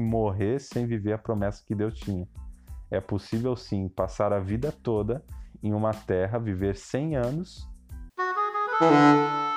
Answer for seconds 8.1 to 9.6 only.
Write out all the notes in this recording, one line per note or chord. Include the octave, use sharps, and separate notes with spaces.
F#4
G#4
G#4
B4
A4
E3
D3